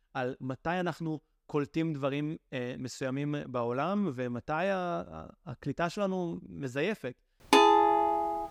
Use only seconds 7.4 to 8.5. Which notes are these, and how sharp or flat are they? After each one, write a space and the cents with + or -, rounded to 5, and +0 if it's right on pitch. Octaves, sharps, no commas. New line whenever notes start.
E4 +30 G#4 +0 A5 +0